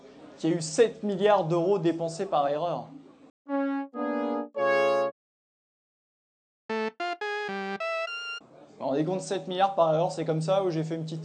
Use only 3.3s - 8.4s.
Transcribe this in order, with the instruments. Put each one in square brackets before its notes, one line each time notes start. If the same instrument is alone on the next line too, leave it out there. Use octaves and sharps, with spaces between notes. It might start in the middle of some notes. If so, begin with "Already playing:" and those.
[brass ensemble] C#4
A#3 B3 D4 G#4
C#3 A3 F4 G#4 C#5
[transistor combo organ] A3
F4
G#4
G3
E5
F6